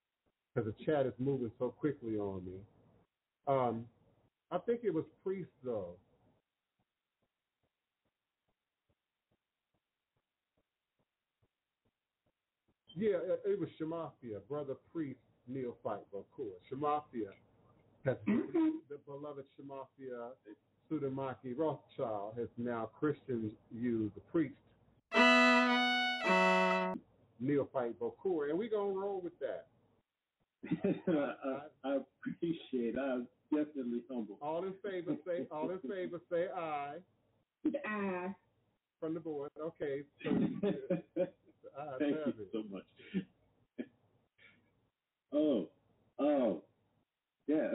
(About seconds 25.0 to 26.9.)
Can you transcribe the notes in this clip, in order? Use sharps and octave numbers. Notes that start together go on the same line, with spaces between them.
B3 E5
F#5
F#3 E5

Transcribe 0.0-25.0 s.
because the chat is moving so quickly on me. Um, I think it was Priest, though. Yeah, it, was Shemafia, Brother Priest Neophyte Bokor. Shemafia has Mm-hmm. the beloved Shemafia Sudamaki Rothschild has now christened you the priest